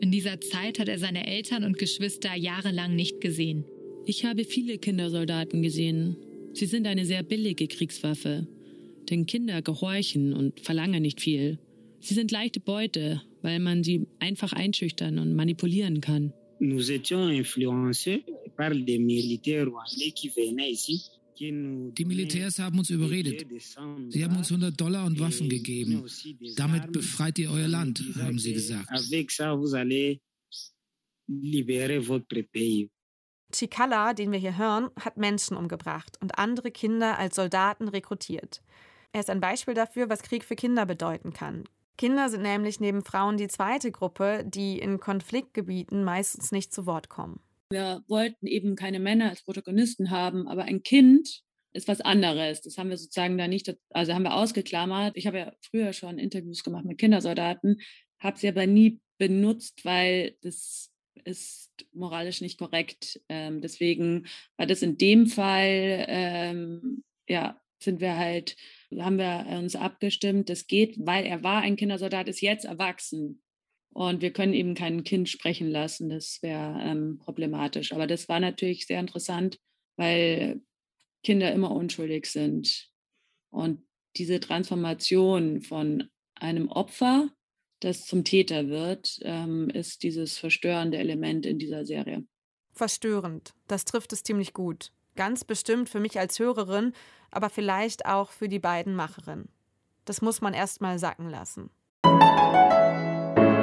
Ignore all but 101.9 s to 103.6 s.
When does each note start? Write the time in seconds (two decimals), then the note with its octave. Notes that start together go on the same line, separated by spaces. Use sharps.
102.04 E3 G#3 C#4 B5
102.21 A5
102.37 G#5
102.54 F#5
102.70 E5
103.36 A2 G#3 C#4 E4